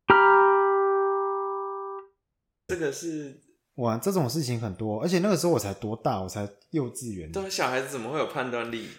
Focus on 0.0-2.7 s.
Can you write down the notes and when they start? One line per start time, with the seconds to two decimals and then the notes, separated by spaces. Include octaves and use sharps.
0.10 G4 A#5 B5 F6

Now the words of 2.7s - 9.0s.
这个是。哇，这种事情很多，而且那个时候我才多大，我才幼稚园。对，小孩子怎么会有判断力？